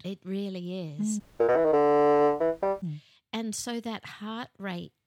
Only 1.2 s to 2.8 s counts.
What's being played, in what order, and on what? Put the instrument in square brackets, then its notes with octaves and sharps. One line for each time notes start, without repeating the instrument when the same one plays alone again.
[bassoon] A#2
B2
E3
D#3
D3
E3
G3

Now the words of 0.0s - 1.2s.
It really is.